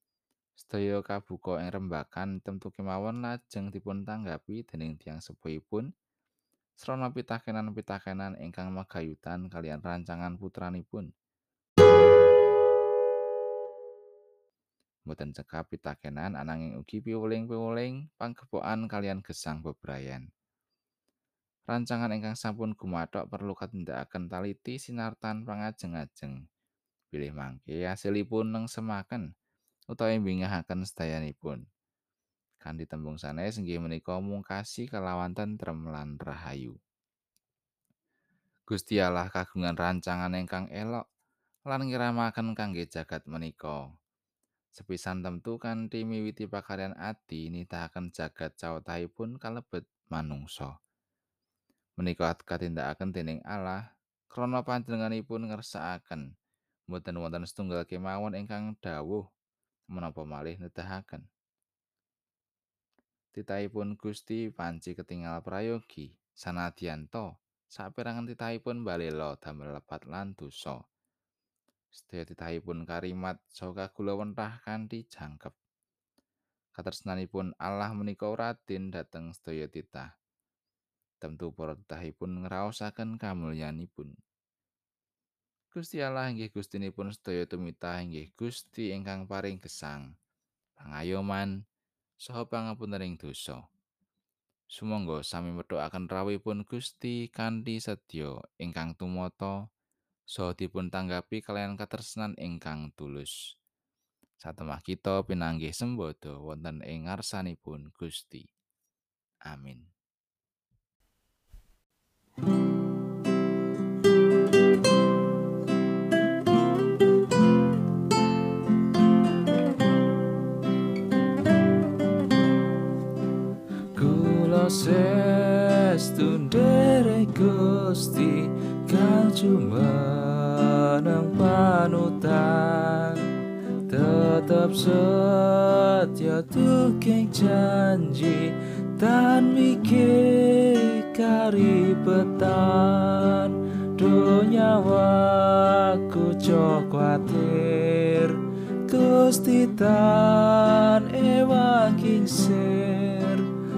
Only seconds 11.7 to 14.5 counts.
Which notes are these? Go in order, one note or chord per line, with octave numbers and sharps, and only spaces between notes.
G#4 B4 D5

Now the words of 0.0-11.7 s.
Sedaya kabuka ing rembakan temtu kemawon lajeng dipun tanggapi dening tiang sepuhipun srana pitakenan-pitakenan ingkang magayutan kalian rancangan putranipun.